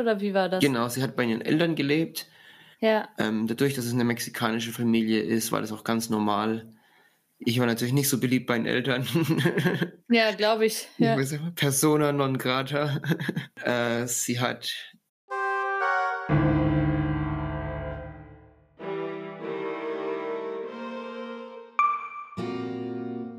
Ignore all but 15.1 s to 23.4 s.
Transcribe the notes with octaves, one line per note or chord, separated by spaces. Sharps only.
G4 C5
A#4 C#5 F#5
G#1 D2 A2
E3 G3
D#3 G3 A3 E4 A#4
A#3 A4 A#4 C5
D6
A#2 G3 A#3 C4 F4 F#4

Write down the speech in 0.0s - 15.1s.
oder wie war das? Genau, sie hat bei ihren Eltern gelebt. Ja. Ähm, dadurch, dass es eine mexikanische Familie ist, war das auch ganz normal. Ich war natürlich nicht so beliebt bei den Eltern. ja, glaube ich. Ja. Persona non grata. äh, sie hat